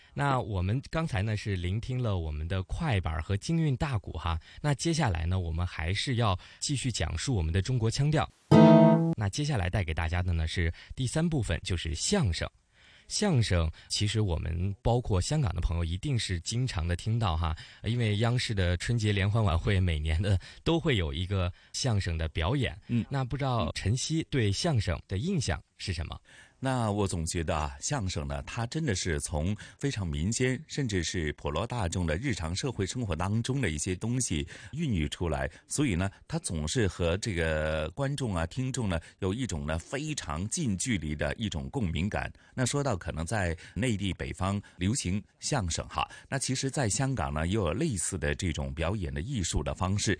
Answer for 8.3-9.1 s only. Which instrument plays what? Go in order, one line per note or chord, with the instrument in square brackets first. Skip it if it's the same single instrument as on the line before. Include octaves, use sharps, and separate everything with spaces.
[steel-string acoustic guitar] D#3 A3 D#4 A4 [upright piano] E3